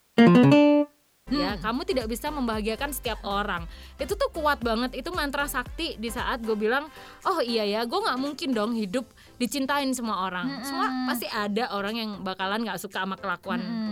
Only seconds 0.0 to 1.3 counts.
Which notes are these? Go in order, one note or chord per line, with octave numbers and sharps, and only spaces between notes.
A#3
F3
B3
C#3
D4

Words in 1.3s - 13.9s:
ya. Kamu tidak bisa membahagiakan setiap orang. Itu tuh kuat banget. Itu mantra sakti di saat gue bilang, "Oh iya ya, gue nggak mungkin dong hidup dicintain semua orang. Semua pasti ada orang yang bakalan nggak suka sama kelakuan